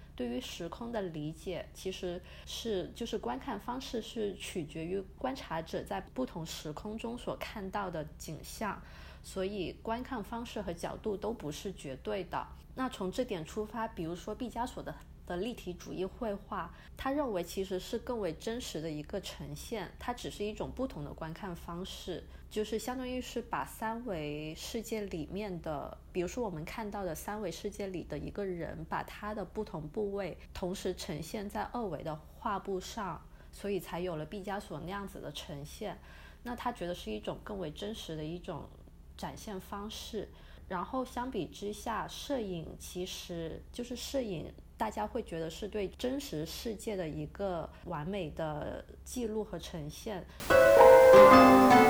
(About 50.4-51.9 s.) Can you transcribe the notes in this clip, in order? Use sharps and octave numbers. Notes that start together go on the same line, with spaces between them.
C5 C#5 E5 F#6
A#4 C5 G#5 A#5
G#3 D4 G4
A#2 C4 A5 D#6 C7
B3 A4 F#5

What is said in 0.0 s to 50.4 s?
对于时空的理解其实是就是观看方式是取决于观察者在不同时空中所看到的景象，所以观看方式和角度都不是绝对的。那从这点出发，比如说毕加索的。的立体主义绘画，他认为其实是更为真实的一个呈现，它只是一种不同的观看方式，就是相当于是把三维世界里面的，比如说我们看到的三维世界里的一个人，把他的不同部位同时呈现在二维的画布上，所以才有了毕加索那样子的呈现。那他觉得是一种更为真实的一种展现方式。然后相比之下，摄影其实就是摄影。大家会觉得是对真实世界的一个完美的记录和呈现，